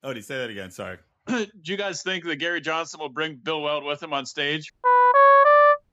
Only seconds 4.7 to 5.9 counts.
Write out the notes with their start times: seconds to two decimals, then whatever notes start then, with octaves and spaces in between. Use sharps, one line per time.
4.85 B4
5.14 C#5
5.45 D5